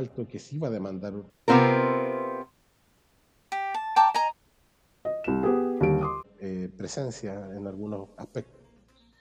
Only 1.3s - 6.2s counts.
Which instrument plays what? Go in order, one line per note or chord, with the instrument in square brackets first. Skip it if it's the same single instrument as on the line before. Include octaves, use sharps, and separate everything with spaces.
[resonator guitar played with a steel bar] C3 B3 C4 F4 A#4
[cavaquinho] G4
A5
G5 A5 A#5 D6
D#5 G#5 A#5
[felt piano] D#5
C2 E7
B3 G4 G#4
D#2 D3 G3 D7
C6 D6 D#6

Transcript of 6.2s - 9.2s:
eh, presencia en algunos aspectos.